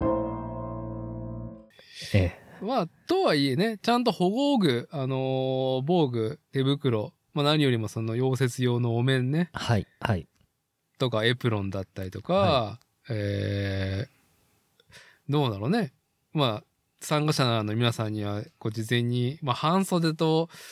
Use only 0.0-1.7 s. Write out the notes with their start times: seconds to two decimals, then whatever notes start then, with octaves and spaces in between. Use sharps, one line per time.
0.01 A#1 A2 C5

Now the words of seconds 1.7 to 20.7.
ええまあ、とはいえね、ちゃんと保護具、あのー防具、手袋、まあ何よりもその溶接用のお面ね、はい、はい。とかエプロンだったりとか、はえー、どうだろうね。まあ、参加者の皆さんには、こう事前に、まあ半袖と